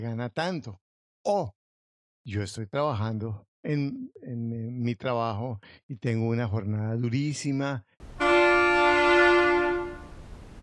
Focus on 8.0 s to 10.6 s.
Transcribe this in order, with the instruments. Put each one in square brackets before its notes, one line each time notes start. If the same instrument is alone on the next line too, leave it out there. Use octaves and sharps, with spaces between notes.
[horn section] D4 F4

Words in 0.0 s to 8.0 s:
gana tanto. O yo estoy trabajando en, mi trabajo y tengo una jornada durísima